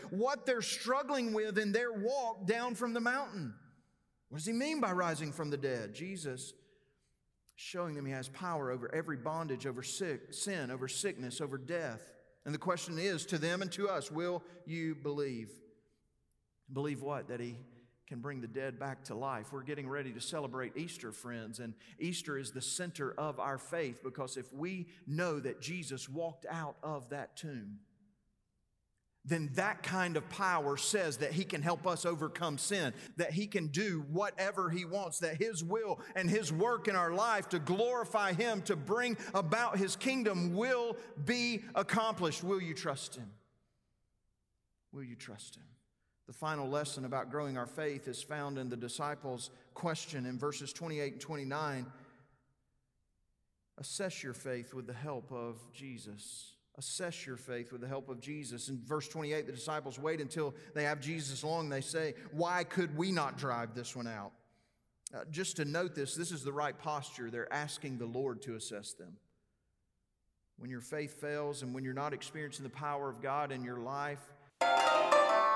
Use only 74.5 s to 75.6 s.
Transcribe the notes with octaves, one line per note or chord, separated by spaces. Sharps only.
C3 F5
C3 F5
D#5
F3
C3 D5
A3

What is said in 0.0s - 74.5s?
what they're struggling with in their walk down from the mountain. What does he mean by rising from the dead? Jesus showing them he has power over every bondage, over sick, sin, over sickness, over death. And the question is to them and to us will you believe? Believe what? That he can bring the dead back to life. We're getting ready to celebrate Easter, friends, and Easter is the center of our faith because if we know that Jesus walked out of that tomb, then that kind of power says that he can help us overcome sin, that he can do whatever he wants, that his will and his work in our life to glorify him, to bring about his kingdom will be accomplished. Will you trust him? Will you trust him? The final lesson about growing our faith is found in the disciples' question in verses 28 and 29. Assess your faith with the help of Jesus. Assess your faith with the help of Jesus. In verse 28, the disciples wait until they have Jesus along. They say, Why could we not drive this one out? Uh, just to note this, this is the right posture. They're asking the Lord to assess them. When your faith fails and when you're not experiencing the power of God in your life,